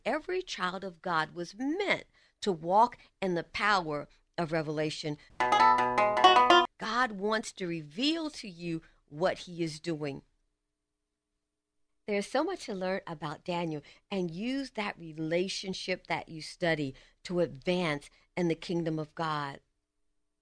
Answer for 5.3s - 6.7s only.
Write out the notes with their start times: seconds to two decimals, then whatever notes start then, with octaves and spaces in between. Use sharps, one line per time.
5.40 B2
5.52 G#4
5.60 B3 A4
5.78 B2
5.98 G#3
6.17 B2
6.24 F#4
6.36 B3
6.50 F4